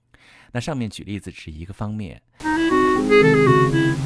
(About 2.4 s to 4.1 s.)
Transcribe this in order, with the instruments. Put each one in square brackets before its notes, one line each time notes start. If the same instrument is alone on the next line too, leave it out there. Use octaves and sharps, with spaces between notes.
[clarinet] D#4
E4
[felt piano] C4 D#4 [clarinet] F#4
[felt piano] G#3 C4
[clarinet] G#4
[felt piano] C3 D#3 [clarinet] A4
[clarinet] G#4
[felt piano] C#3 [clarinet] F#4
[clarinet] E4